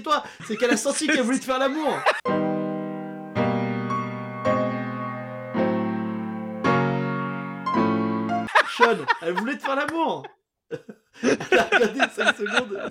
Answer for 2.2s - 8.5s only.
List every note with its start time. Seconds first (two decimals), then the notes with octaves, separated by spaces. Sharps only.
2.25 D#3 G3 B3 C6
3.35 B2 G3 A#3
3.90 C#6
4.45 B2 G#3 C4 C#6
5.54 A2 F#3 A3 C4
6.64 C#3 F#3 A#3 C#4 C#6
7.66 C6
7.74 A2 F3 A3 C#4 B5
8.29 F5